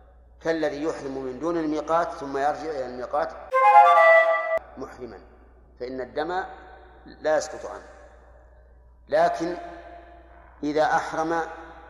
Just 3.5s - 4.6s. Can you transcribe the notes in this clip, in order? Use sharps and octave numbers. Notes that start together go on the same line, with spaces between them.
C5
G#5
F5
D6
E5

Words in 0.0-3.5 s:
كالذي يحرم من دون الميقات ثم يرجع إلى الميقات